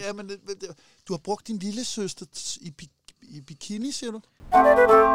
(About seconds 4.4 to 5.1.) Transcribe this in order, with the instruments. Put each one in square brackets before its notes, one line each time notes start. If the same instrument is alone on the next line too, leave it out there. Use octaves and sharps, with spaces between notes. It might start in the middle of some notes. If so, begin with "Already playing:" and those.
[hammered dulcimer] A3 C4 G4 [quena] F#5
[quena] D5
B4
[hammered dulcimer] A3 C4 G4 [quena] A4